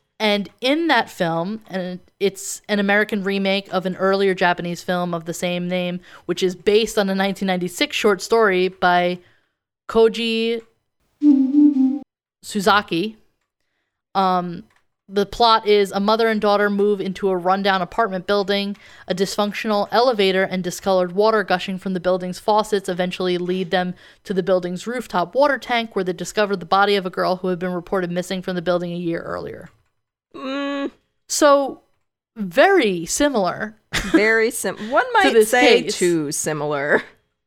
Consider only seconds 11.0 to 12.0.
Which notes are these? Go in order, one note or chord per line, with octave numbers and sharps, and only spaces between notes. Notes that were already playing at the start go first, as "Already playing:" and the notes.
D4
C4
D4
C4